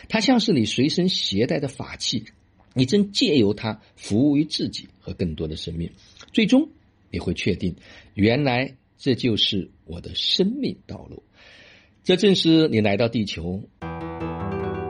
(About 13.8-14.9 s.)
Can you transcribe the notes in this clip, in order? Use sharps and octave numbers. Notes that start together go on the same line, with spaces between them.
E2 G5
E2
E2 A4
G2 A4
G4
G2 F#4
G4